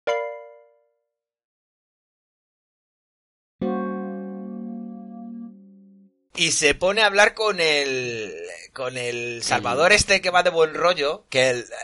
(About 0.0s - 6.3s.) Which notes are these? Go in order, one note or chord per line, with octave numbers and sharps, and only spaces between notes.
A#4 D5 F5 B5 C7
G3 A#3 C#4 F#4 C5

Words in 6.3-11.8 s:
Y se pone a hablar con el con el Salvador este que va de buen rollo, que el-